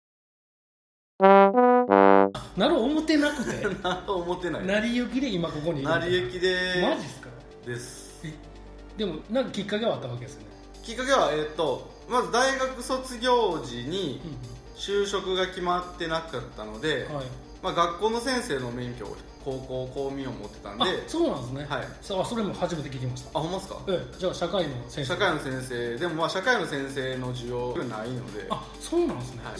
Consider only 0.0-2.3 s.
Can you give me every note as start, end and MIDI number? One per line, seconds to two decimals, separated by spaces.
1.21 1.47 55
1.54 1.81 59
1.89 2.23 43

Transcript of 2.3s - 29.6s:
あなろう思ってなくて なろう思ってないです。成り行きで今ここにいる成り行きでマジっすか？です。えでもなんかきっかけはあったわけですよね、きっかけは、えっと、まず大学卒業時に就職が決まってなかったので、はいまあ、学校の先生の免許を高校公務員を持ってたんで、あそうなんですね。はい。さあそれも初めて聞きました。あ、ほんまっすか？ええじゃあ社会の先生。社会の先生、でもまあ社会の先生の需要がないので、あそうなんですね、はい。